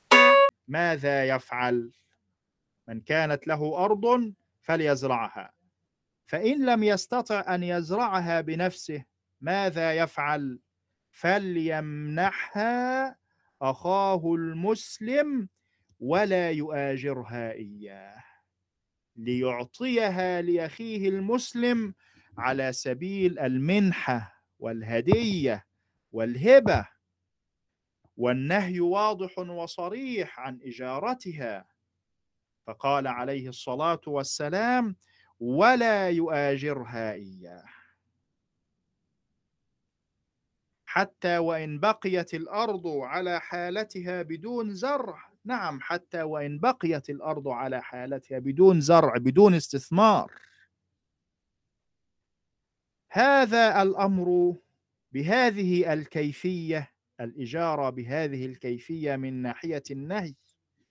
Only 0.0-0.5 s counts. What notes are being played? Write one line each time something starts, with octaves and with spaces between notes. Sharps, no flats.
B3 C#5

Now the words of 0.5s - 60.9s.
ماذا يفعل؟ من كانت له أرض فليزرعها فإن لم يستطع أن يزرعها بنفسه ماذا يفعل؟ فليمنحها أخاه المسلم ولا يؤاجرها إياه ليعطيها لأخيه المسلم على سبيل المنحة والهدية والهبة والنهي واضح وصريح عن إجارتها. فقال عليه الصلاة والسلام ولا يؤاجرها إياه. حتى وإن بقيت الأرض على حالتها بدون زرع نعم حتى وإن بقيت الأرض على حالتها بدون زرع بدون استثمار. هذا الأمر بهذه الكيفية الإجارة بهذه الكيفية من ناحية النهي